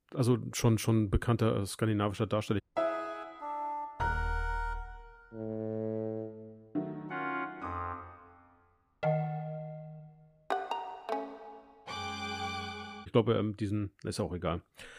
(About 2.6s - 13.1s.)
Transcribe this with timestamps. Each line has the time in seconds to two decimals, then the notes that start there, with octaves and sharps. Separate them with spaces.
2.77 E4 G#4 E5 F#5 G#5
3.41 D4
4.00 D#1 A#4 F#5 A#5 F#6
5.33 A2
6.75 D#3 F#3 A3
7.10 C#4 F4 F#5
7.62 F2 D6 D#6
9.03 D#3 D#5 F#5 G5
10.50 G4 F#5
10.71 A#5
11.09 A3 C#4
11.87 F#2 G#3 G#4 G5 D6 F#6